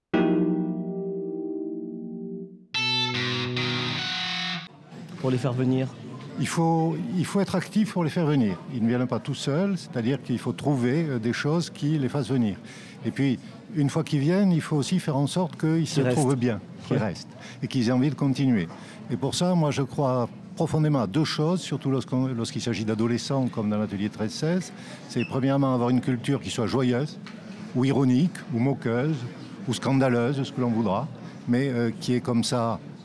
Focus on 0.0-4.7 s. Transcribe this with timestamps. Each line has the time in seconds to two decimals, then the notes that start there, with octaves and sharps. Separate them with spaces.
0.13 F3 F#3 A#3 D#4 E4 G4
2.75 B2 A4
3.15 G#2
3.57 G2 D#3
3.99 F3 F#5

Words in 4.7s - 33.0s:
pour les faire venir? Il faut, il faut être actif pour les faire venir. Ils ne viennent pas tout seuls, c'est-à-dire qu'il faut trouver euh, des choses qui les fassent venir. Et puis, une fois qu'ils viennent, il faut aussi faire en sorte qu'ils se restent. trouvent bien, qu'ils Ouais. restent, et qu'ils aient envie de continuer. Et pour ça, moi, je crois profondément à deux choses, surtout lorsqu'il s'agit d'adolescents, comme dans l'atelier 13-16. C'est premièrement avoir une culture qui soit joyeuse, ou ironique, ou moqueuse, ou scandaleuse, ce que l'on voudra, mais euh, qui est comme ça